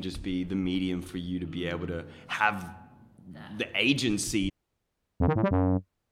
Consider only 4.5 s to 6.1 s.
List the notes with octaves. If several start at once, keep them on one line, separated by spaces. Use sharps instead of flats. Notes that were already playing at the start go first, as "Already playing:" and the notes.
F2
D#3
A2
G3
F#2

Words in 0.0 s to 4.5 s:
just be the medium for you to be able to have the agency